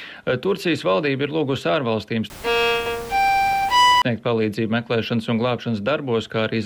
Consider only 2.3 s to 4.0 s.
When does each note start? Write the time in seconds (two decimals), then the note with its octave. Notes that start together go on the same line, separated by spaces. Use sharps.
2.45 A#3
3.10 G5
3.70 B5